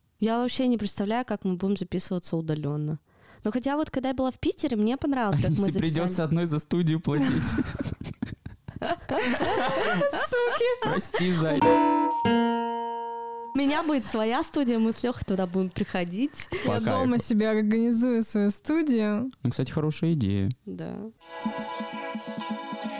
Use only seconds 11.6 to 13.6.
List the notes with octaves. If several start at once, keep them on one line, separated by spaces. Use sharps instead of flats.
D4 E4 B4 A#5
A#3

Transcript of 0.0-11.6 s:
Я вообще не представляю, как мы будем записываться удаленно. Но хотя вот когда я была в Питере, мне понравилось, как мы Если записали. придется одной за студию платить. Прости, У Зай.